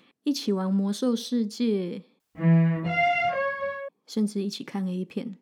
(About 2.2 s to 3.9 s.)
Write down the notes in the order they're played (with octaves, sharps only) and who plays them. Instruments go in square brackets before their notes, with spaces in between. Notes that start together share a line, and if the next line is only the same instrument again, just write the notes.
[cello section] E3
F5
C#5